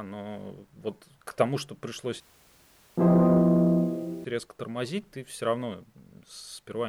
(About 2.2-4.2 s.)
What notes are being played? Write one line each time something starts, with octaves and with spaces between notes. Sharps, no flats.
F3 B3 E4 G4 C5 D#5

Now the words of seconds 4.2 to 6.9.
резко тормозить, ты все равно сперва